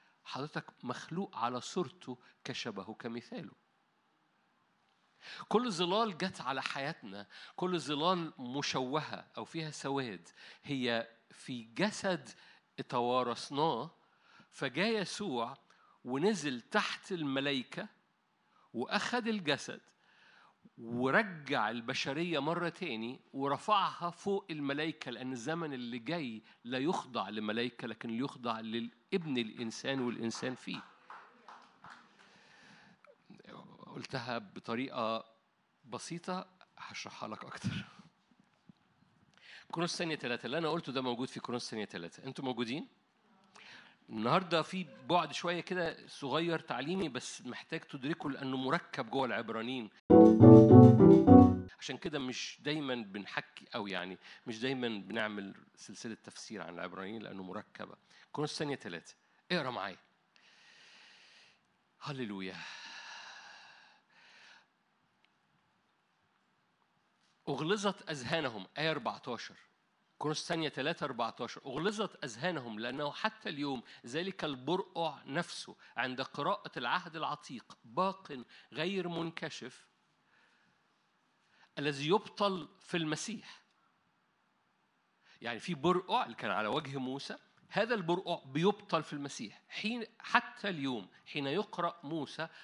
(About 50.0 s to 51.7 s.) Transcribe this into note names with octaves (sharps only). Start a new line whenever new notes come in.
F#3 A3 E4 B4
B2 A3 E4 A4 D5
B2 A3 C4 F#4 A4
E3 G3 D4
F#2 F#3 B3 F#4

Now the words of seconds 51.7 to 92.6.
عشان كده مش دايما بنحكي أو يعني مش دايما بنعمل سلسلة تفسير عن العبرانيين لأنه مركبة. كورنثوس ثانية ثلاثة اقرأ معايا. هللويا. أغلظت أذهانهم. آية 14 كورنثوس ثانية 3 14 أغلظت أذهانهم لأنه حتى اليوم ذلك البرقع نفسه عند قراءة العهد العتيق باق غير منكشف الذي يبطل في المسيح. يعني في برقع اللي كان على وجه موسى هذا البرقع بيبطل في المسيح. حين حتى اليوم حين يقرأ موسى